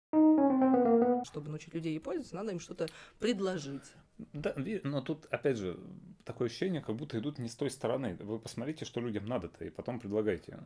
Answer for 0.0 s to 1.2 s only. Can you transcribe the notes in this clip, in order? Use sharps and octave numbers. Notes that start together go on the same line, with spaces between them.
D#4
C#4
C4
C4
B3
A#3
B3